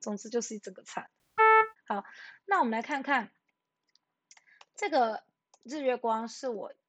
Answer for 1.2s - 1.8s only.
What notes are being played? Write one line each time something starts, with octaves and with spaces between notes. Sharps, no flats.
A4